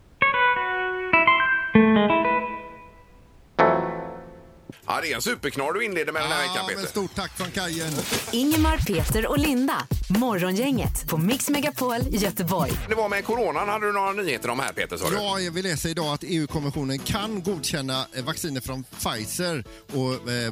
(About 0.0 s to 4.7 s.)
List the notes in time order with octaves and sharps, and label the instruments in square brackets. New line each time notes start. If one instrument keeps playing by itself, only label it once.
[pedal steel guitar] C#5
B4
F#4
E4
C6
G6
A3
G#3
E4
B4
[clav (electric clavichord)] F2 E3 F#3 A3